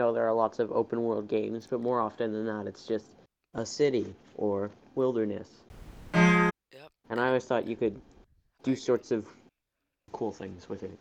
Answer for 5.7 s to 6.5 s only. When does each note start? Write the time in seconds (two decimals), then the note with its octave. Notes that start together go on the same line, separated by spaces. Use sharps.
6.14 F3 G#3